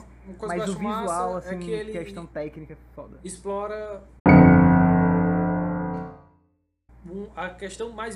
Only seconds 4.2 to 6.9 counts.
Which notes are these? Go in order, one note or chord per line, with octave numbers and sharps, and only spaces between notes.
G1 F2 C#7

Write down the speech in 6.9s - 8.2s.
um- a questão mais